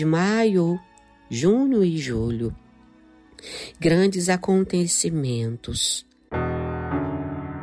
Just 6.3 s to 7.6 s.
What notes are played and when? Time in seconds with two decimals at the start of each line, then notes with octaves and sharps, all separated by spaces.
6.31 E1 E2 B2
6.91 F#2 D3 F#3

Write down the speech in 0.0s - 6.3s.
maio, junho e julho, grandes acontecimentos